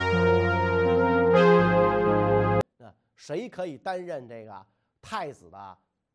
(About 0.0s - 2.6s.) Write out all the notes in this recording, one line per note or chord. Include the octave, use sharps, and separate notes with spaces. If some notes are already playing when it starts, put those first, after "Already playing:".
Already playing: F#2 A#4
F3
F#2
F3
C4
F3
F3 G#4 C5
G#1
G#1
G#2
G#1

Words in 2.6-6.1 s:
啊，谁可以担任这个太子的